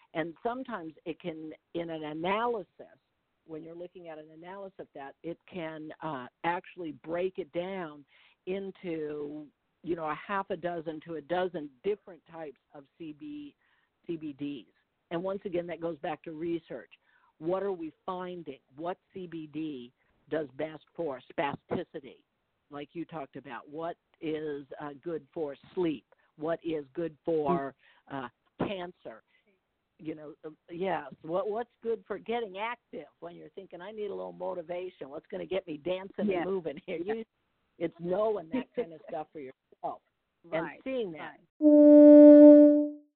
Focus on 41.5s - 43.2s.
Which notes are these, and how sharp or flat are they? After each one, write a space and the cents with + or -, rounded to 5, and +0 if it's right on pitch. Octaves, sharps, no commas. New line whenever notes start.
D4 +10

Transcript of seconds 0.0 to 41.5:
and sometimes it can, in an analysis, when you're looking at an analysis of that, it can uh, actually break it down into, you know, a half a dozen to a dozen different types of CB, CBDs. And once again, that goes back to research. What are we finding? What CBD does best for spasticity, like you talked about? What is uh, good for sleep? What is good for uh, cancer? you know, uh, yes. What what's good for getting active when you're thinking I need a little motivation? What's going to get me dancing and moving here? You, it's knowing that kind of stuff for yourself right, and seeing that.